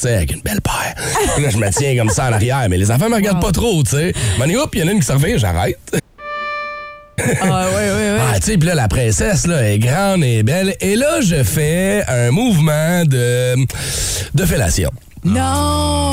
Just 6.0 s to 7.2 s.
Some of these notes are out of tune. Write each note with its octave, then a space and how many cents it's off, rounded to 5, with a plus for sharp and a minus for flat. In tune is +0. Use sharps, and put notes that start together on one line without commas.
D5 +10